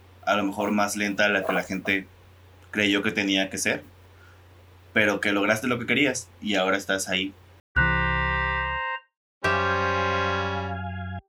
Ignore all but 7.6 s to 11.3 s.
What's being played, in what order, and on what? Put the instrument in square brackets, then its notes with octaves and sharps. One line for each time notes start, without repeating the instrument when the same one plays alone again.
[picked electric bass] C2 E3 [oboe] G4 [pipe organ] C5 A#5 [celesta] F#6
[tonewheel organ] F#2 F5 G#5 [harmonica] G3 C#4 [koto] G4 E5 [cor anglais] C5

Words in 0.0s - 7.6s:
a lo mejor más lenta a la que la gente creyó que tenía que ser, pero que lograste lo que querías y ahora estás ahí